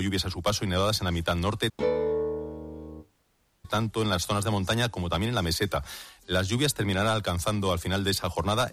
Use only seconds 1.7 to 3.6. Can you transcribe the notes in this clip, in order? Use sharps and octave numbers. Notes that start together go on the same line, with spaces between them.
D#2 A4 B4 D5